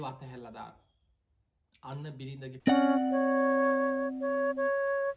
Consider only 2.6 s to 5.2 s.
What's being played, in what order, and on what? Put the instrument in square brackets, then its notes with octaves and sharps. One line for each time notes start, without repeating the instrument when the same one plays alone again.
[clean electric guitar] C4 D5 F#5 [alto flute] C#4
[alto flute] C#5
C#5
C#5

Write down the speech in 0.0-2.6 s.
අතහැල්ලදා අන්න බිරිඳගේ